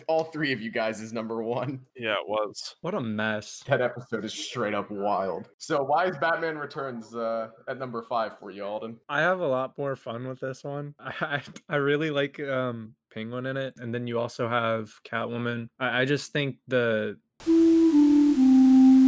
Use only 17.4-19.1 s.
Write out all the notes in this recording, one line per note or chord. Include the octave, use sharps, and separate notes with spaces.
E4
D4
C4